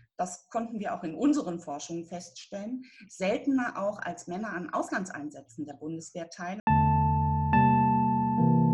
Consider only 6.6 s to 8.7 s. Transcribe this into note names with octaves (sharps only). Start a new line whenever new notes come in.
E2 D3 A3 A5
C3 G3 A#3 A5
C3 E3 A#3